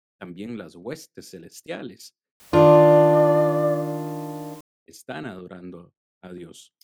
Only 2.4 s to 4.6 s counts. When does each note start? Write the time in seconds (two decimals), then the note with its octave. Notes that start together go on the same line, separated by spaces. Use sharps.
2.53 D#3 D4 F4 D5